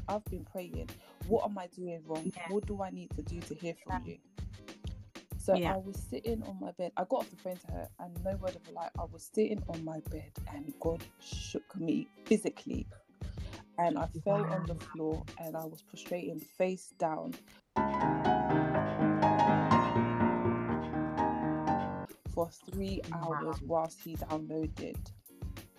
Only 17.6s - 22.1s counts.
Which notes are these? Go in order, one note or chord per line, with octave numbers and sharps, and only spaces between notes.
C#2 A5 B5
B5
C3 D#3 G#5 A#5
C#2 F#5 G#5
C3 D#3
G#1
G#2 D#3
G#1 G#5 A#5
G#5 A#5
G#2 D#3
A#1 A#5 C6
A#2
A#1
A#2
D#2
D#3
D#2 G#5 A#5
D#3
F#1 G5 A5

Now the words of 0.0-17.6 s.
I've been praying. What am I doing wrong? Yeah. What do I need to do to hear from you? So Yeah. I was sitting on my bed. I got off the phone to her, and no word of a lie, I was sitting on my bed, and God shook me physically. And I fell on the floor, and I was prostrating face down